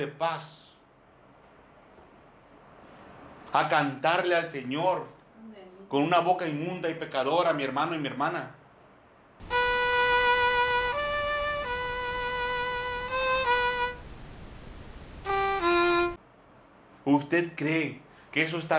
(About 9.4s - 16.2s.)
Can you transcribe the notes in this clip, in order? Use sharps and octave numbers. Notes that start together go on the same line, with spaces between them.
B4
D5
B4
C5
B4
G4
F4